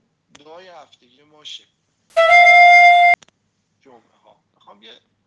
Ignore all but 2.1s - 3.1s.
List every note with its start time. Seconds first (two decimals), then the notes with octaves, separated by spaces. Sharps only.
2.16 E5
2.28 F5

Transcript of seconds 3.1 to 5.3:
جمعه ها می‌خوام یه